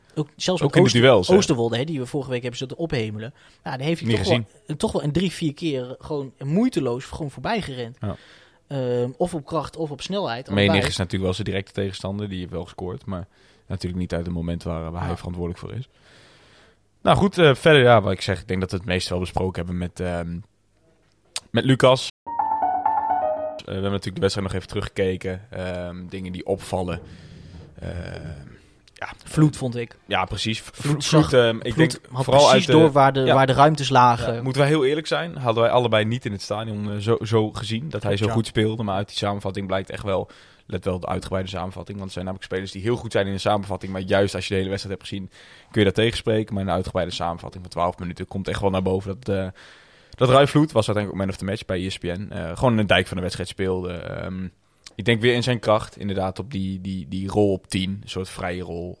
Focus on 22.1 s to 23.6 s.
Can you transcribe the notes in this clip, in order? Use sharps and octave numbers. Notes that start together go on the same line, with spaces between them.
A#5
A5
A5
F#5
F#5
A5
A5
F#5
D#5
D#5